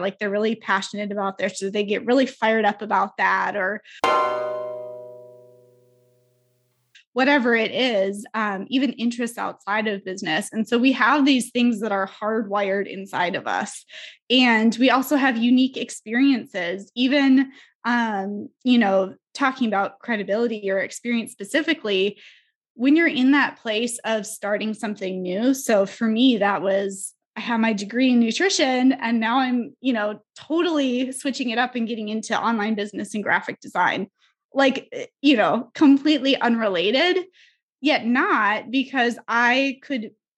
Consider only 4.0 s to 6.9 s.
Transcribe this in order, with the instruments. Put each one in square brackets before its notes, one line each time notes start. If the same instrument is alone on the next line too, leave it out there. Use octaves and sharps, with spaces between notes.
[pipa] B2 G3 C6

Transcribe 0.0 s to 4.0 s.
Like they're really passionate about their, so they get really fired up about that or